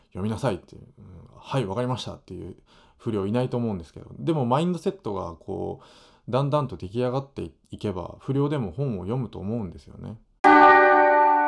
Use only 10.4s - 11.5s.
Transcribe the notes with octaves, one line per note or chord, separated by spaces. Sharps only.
D4 F#4 G4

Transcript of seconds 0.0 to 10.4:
読みなさいっていう、うん、はい、わかりましたっていう不良いないと思うんですけど、でもマインドセットがこう、だんだんと出来上がっていけば、不良でも本を読むと思うんですよね。